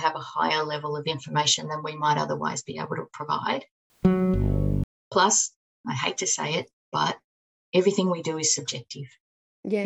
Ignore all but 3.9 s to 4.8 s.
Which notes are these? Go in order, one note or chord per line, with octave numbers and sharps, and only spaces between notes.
F#3
G1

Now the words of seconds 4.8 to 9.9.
Plus, I hate to say it, but everything we do is subjective. Yes.